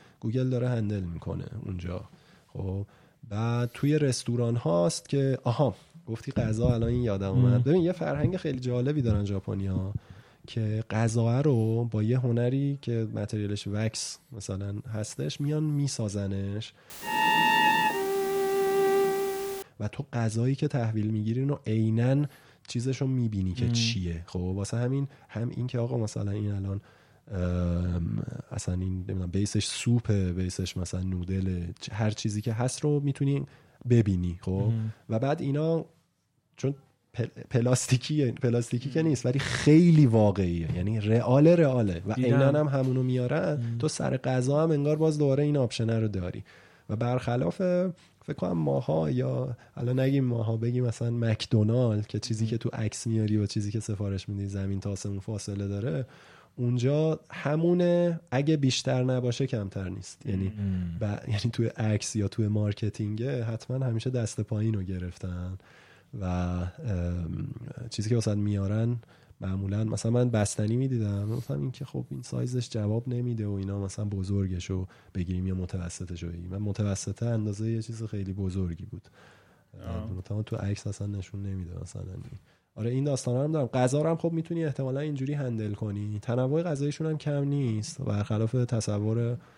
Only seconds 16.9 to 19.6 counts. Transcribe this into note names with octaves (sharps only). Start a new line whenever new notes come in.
A5 A#5
G4